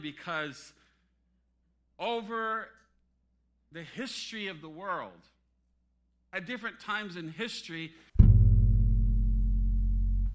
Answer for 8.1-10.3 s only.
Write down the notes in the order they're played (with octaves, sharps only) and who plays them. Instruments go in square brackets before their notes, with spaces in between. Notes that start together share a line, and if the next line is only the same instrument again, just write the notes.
[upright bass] F#1 A2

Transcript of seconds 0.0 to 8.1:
because over the history of the world, at different times in history,